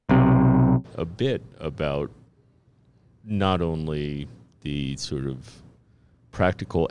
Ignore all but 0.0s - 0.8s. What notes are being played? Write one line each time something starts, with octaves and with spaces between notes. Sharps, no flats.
B1 C3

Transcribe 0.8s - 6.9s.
a bit about not only the sort of practical